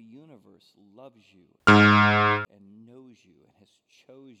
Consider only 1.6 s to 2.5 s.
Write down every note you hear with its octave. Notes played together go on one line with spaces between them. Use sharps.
G#2 F6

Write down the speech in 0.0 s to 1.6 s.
the universe loves you